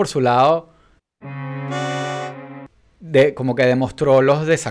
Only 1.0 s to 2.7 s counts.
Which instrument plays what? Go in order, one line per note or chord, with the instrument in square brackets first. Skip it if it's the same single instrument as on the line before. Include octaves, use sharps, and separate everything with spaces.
[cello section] C#3 C4
[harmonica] F#4 D5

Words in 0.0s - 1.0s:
por su lado,